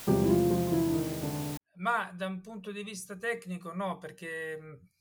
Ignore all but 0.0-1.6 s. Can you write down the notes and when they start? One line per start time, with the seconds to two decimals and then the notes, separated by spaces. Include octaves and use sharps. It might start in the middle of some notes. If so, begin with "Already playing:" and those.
0.07 E2 C3 F3 G3 G#3 G4
0.24 E4
0.29 F3 F4
0.50 F3 F4
0.67 F4
0.72 E3 E4
0.87 D4
0.93 D#3 D#4
1.22 D3 D4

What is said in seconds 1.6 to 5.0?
ma da un punto di vista tecnico no, perché